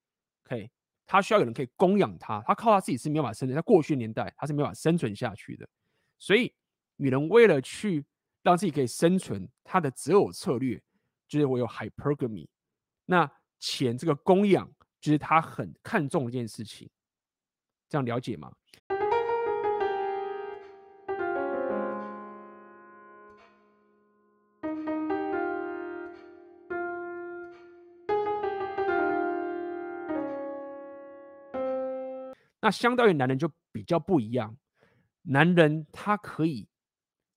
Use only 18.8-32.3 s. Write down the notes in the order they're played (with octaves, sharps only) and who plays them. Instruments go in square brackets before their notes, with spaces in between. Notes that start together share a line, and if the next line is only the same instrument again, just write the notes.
[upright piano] G4
G#4
A#4
A#4
G#4
G#4
G4
G4
F4
C#4
C4
G#3
D#4
D#4
G4
F4
F4
G#4
G#4
G4
G4
G4
F4
D#4
F4
D#4
C#4
C4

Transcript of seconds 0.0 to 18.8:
OK。他需要有人可以供养他，他靠他自己是没有办法生存，在过去年代他是没有办法生存下去的。所以，女人为了去让自己可以生存，她的择偶策略 就是我有 hypergamy。那钱这个供养，就是她很看重一件事情。这样了解吗？